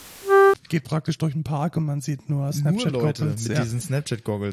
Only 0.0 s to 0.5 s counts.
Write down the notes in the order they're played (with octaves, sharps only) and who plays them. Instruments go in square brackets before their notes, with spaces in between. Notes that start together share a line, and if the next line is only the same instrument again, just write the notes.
[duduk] G4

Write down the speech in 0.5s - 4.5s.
geht praktisch durch den Park und man sieht nur Nur Snapchat Leute mit ja. diesen Snapchat-Goggles.